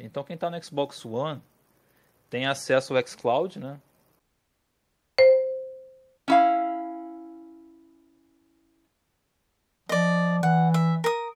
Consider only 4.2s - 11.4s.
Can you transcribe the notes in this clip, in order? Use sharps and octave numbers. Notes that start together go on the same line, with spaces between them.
C5
C#4 E4 F5
F3 D5 D#5
E3 F#5
E5
A#4 D#6